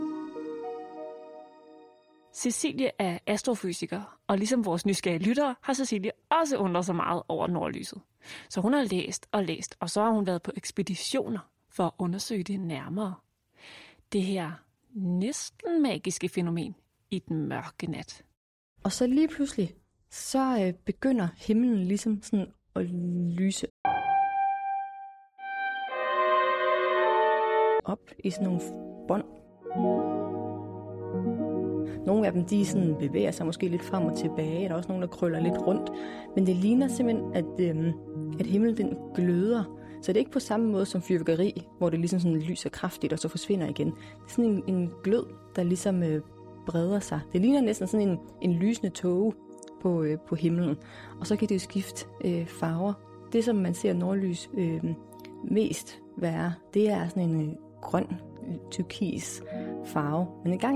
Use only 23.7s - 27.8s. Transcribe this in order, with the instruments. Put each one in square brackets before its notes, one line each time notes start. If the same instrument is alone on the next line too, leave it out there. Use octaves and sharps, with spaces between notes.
[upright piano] G5
[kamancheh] G5
[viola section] F#4 D5 D#5 [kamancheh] C5
[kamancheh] A4 A5
A4